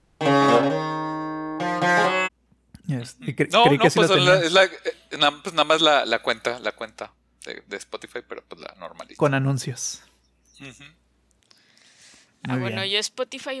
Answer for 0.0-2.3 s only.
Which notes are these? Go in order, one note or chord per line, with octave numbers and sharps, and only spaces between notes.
D#3
C#3
G#2
A#2
C3
C#3
D#3
F3
F3
G#3
F#3